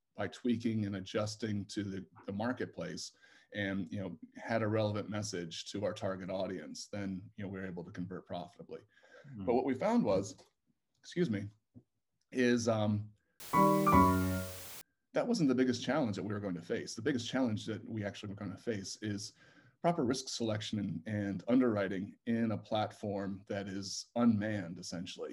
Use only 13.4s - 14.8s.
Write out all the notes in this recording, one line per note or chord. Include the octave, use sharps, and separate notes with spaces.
D#3 G3 B5 C#6
D6
F#2 B5 C#6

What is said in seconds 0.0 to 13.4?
by tweaking and adjusting to the, the marketplace and you know had a relevant message to our target audience, then you know we are able to convert profitably. Mm-hmm. But what we found was, excuse me, is um,